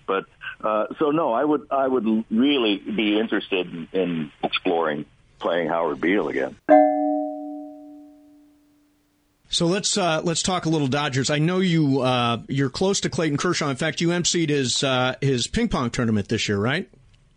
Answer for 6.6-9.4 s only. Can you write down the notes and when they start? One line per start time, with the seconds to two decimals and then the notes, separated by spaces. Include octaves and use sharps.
6.69 D4 D#5 F#5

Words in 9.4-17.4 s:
So let's uh, let's talk a little Dodgers. I know you uh, you're close to Clayton Kershaw. In fact, you emceed his uh, his ping pong tournament this year, right?